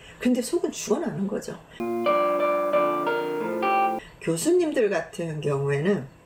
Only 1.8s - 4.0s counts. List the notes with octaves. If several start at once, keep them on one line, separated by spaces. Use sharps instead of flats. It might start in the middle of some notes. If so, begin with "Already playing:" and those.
Already playing: A#2 F4
G2 F3 D5
D5
F2 D3 F3 D5
A#4
A2 F3
G4